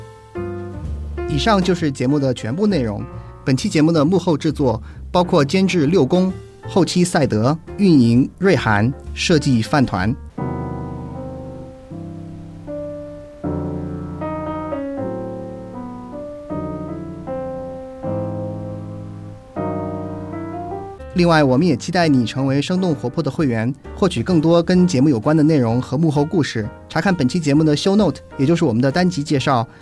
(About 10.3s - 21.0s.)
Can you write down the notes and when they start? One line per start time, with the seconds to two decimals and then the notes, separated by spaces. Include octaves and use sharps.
10.38 E2 C3 D#3 F#3 B3
11.15 C4
11.90 G2 E3
12.67 D4
13.44 F2 D3 F#3
14.21 D#4
14.46 D#4
14.72 C#4
14.97 A2 F#3 C4
15.74 B3
16.12 D4
16.50 F2 D3 F#3 D#4
16.88 E4
17.27 C4
18.03 G#2 E3 C4
19.56 G2 D#3 F#3 D#4
20.33 E4
20.52 F4
20.71 G4